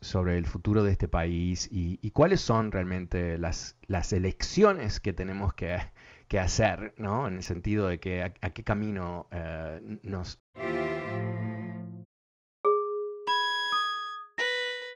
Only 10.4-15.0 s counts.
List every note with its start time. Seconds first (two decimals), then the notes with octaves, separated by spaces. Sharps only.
10.58 D#2 E3 F4 G4 C5 E5
11.09 A2 F3
12.65 G#4
13.27 B5 G#6
13.72 D#6
14.38 B4 A#6